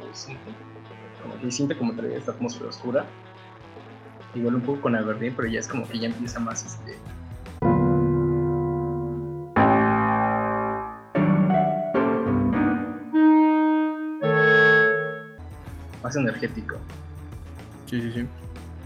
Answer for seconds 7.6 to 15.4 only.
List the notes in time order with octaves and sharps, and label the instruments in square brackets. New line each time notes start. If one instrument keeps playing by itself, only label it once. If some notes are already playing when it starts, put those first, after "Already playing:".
[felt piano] E2 A#2 [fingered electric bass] D3 F#3 [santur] F4 B4
[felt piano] A1 G5
[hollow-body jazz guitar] D#3 F#3 G3 D4 C#5 D5
E5 F#5
A#3 C#4 G4 A4 C5
C2 G2 B3
A#3 B3 D4 D#4
[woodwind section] D#4
D#3 A3 A4 C#5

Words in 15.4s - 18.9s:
Más energético. Sí, sí, sí.